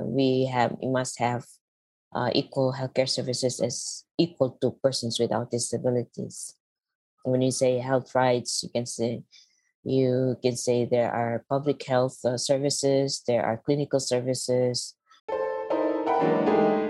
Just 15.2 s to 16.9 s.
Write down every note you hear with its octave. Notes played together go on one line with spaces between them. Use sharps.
A4 C5
D#4 E4 A4 A#4 C5
A#4 E5 F#5 G5 B5
E3 F#3 G#3 A#3 C#4 D4
G#3 A3 D#4 G4 G#4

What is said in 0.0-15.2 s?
we have we must have uh, equal healthcare services as equal to persons without disabilities. When you say health rights, you can say you can say there are public health uh, services, there are clinical services,